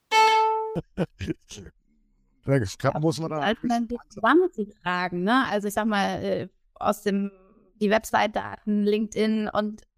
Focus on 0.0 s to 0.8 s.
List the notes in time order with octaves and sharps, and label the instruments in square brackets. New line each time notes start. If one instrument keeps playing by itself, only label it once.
[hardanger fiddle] A4